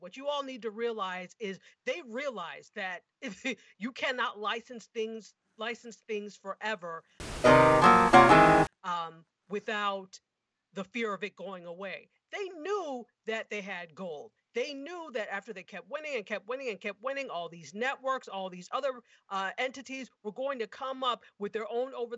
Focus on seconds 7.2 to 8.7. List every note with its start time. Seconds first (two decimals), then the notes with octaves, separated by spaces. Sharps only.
7.44 C3 D#3 A#4 B4 D#5
7.82 F3 F#3 A#3
8.13 C3 A#3 F4 C#5 F#5
8.29 D#3 E3 G#3 C4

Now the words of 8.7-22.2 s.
um, without the fear of it going away. They knew that they had gold. They knew that after they kept winning and kept winning and kept winning, all these networks, all these other uh, entities were going to come up with their own over